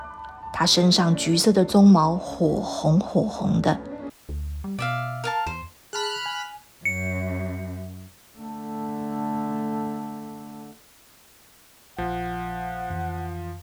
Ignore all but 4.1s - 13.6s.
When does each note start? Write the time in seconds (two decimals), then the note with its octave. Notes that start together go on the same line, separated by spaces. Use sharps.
4.29 D2
4.64 G3
4.79 B2 D5 E5 F5
5.24 A#4 F5 A5
5.47 E2 C5
5.93 G#4 A5 B5 F6 F#6
6.26 G#5
6.85 F#2 C#7
8.38 D3 A3
11.98 A#1 F3 F#5
12.90 F2 E3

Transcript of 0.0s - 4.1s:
她身上橘色的鬃毛火红火红的，